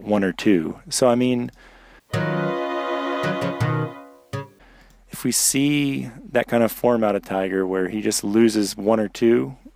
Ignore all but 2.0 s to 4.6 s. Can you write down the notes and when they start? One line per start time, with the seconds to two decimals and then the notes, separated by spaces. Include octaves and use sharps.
2.13 D#3 F#3 C#4 F4 B4 D#5
3.23 D#3 F#3
3.41 C#3 F3
3.60 B2 D#3
4.33 C#3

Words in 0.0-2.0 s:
one or two. So, I mean,